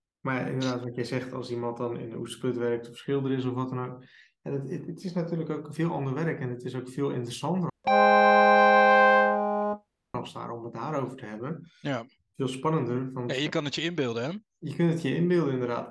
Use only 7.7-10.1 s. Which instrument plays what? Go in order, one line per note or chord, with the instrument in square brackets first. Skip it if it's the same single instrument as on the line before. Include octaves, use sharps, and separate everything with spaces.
[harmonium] G#3 [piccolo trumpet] C5 [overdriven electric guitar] G5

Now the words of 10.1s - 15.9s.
als daar om het daarover te hebben. Ja. Veel spannender. Ja, je kan het je inbeelden, hè? Je kunt het je inbeelden, inderdaad.